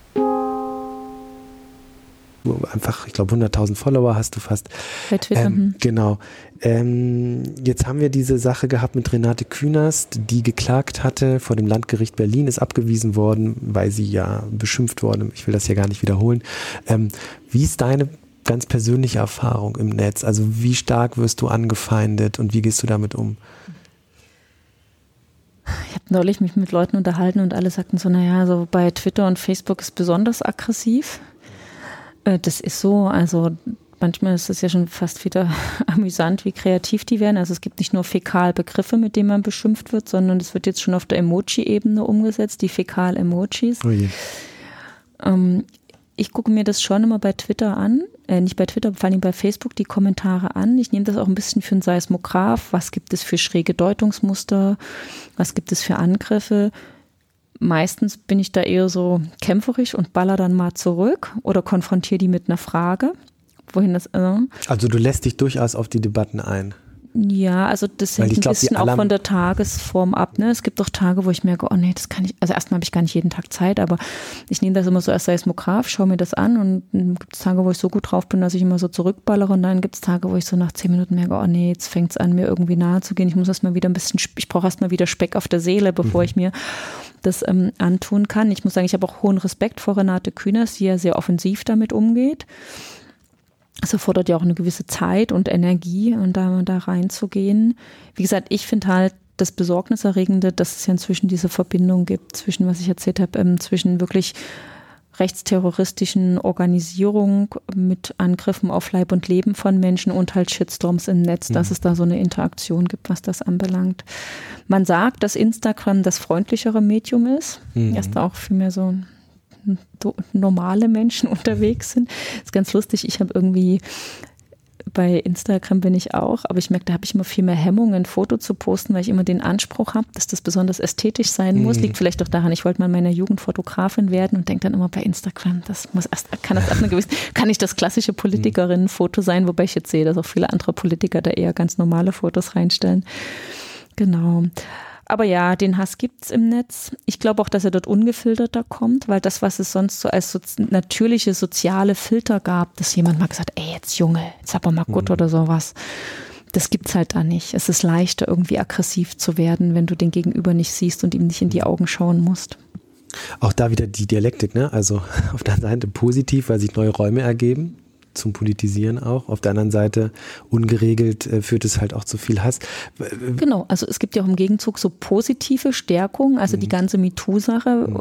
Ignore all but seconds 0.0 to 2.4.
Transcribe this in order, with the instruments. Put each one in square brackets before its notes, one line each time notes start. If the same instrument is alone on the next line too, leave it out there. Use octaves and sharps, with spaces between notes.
[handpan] C4 G#4